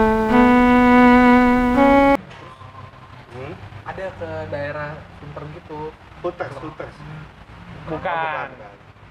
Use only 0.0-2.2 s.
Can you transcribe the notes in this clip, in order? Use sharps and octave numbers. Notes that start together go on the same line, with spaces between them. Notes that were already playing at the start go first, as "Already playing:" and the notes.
Already playing: A3
B3
C#4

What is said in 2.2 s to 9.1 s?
Terus hmm? ada ke daerah Sunter gitu, Hooters, Hooters. bukan. bukan.